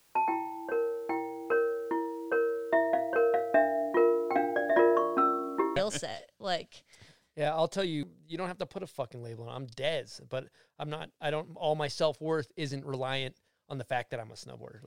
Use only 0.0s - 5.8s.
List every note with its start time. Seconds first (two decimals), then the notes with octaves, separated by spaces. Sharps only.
0.15 A5
0.28 E4 G5
0.69 A#4 C#5
1.09 E4 G5
1.50 A#4 C#5
1.91 E4
2.32 A#4 C#5
2.73 E4 E5
2.93 F5
3.13 A#4 C#5
3.34 F5
3.54 D4 E5
3.94 F4 A#4
4.31 G5
4.36 D4 F5
4.56 D5
4.69 E5
4.76 F4 A#4 D5
4.97 C#6
5.17 C#4 E6
5.58 E4 G4